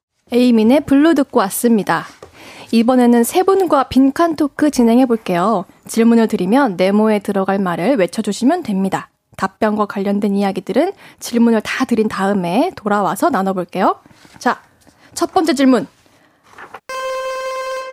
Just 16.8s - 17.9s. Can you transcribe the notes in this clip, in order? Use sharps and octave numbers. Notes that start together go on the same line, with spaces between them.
C5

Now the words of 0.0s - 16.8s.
에이민의 블루 듣고 왔습니다. 이번에는 세 분과 빈칸 토크 진행해 볼게요. 질문을 드리면 네모에 들어갈 말을 외쳐주시면 됩니다. 답변과 관련된 이야기들은 질문을 다 드린 다음에 돌아와서 나눠볼게요. 자, 첫 번째 질문.